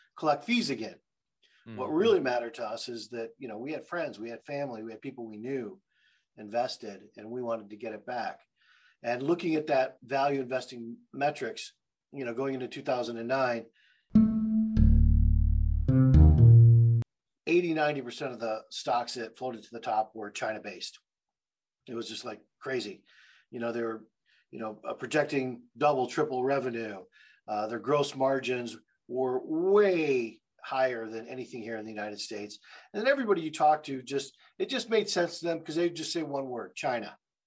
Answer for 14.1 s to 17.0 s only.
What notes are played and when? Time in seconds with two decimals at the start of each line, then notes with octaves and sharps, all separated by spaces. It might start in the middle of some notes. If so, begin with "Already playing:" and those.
14.15 A3
14.77 D1
15.88 C3
16.14 D#2
16.38 A#2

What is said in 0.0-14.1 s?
collect fees again. What Mhm. really mattered to us is that, you know, we had friends, we had family, we had people we knew invested, and we wanted to get it back. And looking at that value investing metrics, you know, going into 2009,